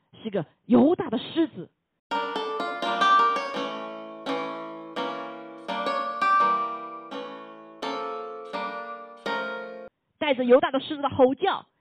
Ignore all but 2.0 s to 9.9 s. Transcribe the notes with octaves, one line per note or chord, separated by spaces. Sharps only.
G3 D4 A#4
A4
F4
G3 A#3 D4 F4
G4
A#4
C#5
E3 A3 C#4
E3 A3 C#4
E3 A#3 C#4
G3 A#3 D4
C#5
G4
E3 G3 A#3
E3 A3 C#4
F3 A#3 C#4 A4
G3 A#3 D4
F3 A3 C#4 A#4